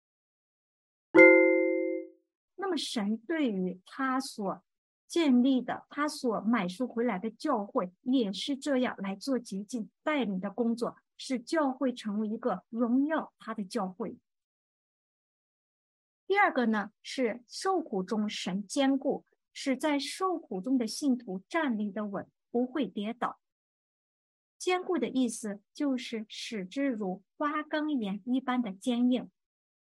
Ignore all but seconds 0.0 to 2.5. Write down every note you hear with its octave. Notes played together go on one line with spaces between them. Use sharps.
E4 F#4 C5 C7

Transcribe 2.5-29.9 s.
那么神对于他所建立的、他所买赎回来的教会也是这样来做洁净带领的工作。使教会成为一个荣耀他的教会。第二个呢，是受苦中神坚固，使在受苦中的信徒站立的稳，不会跌倒。坚固的意思就是使之如花岗岩一般的坚硬。